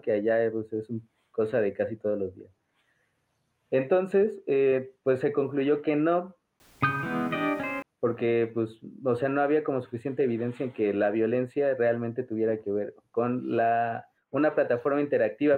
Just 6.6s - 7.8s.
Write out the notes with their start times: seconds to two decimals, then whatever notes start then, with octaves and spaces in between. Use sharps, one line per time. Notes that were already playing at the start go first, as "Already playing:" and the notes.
6.82 C#3 D#6 G6
7.03 E3 G#3 B3
7.32 D4 G4 D5 D#5
7.60 C#4 C5